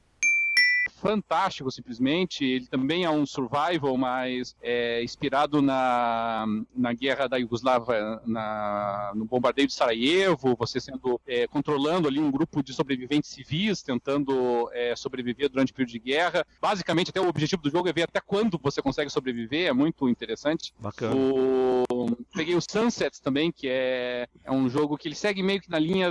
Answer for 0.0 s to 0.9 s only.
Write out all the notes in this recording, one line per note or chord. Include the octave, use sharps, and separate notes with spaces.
D7
B6